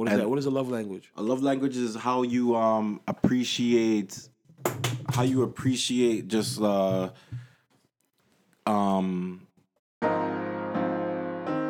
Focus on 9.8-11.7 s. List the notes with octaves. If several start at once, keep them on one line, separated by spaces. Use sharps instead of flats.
G#1 G#2 F3 C4 A#4 D#5
G#1 G#2 F3 C4
D#3 C4